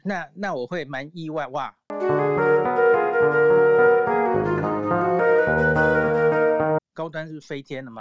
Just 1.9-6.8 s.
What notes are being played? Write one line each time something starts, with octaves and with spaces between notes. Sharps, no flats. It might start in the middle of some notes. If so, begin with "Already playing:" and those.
Already playing: G#3 D4
F#4
D3
G#4
F#3 A#4
B3
A#4
F4 G#4
A#4
D3
A#4
F#3
B3
A#3 G#4
F#4
G#1
F4
D4
G#2 D#4
D#4
F3
F#4
D#4 A#4
B4
D#2
B4
D#3 B4
A#4
A#3
A#4
D#4 A#4
D#3